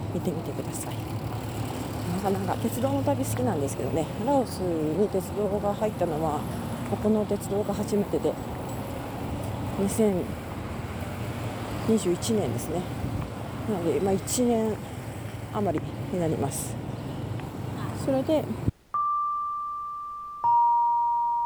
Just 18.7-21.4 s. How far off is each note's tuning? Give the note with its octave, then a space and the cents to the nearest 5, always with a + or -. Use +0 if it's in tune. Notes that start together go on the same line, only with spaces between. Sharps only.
D6 +5
A#5 +25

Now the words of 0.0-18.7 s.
見てみてください。なかなか鉄道の旅好きなんですけどねラオスに鉄道が入ったのはここの鉄道が初めてで 2021年ですね。なので、まあ、1年 余りになります。それで